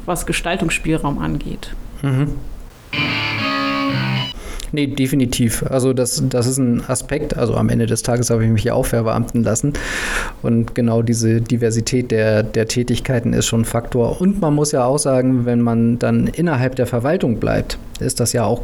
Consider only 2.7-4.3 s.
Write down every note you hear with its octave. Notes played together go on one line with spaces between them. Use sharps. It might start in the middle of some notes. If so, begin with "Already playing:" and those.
E2 D3
A2 D4
C#4 D#5
C2
B5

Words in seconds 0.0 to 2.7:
was Gestaltungsspielraum angeht. Mhm.